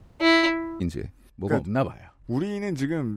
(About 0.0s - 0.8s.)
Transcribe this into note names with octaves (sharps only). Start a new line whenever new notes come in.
E4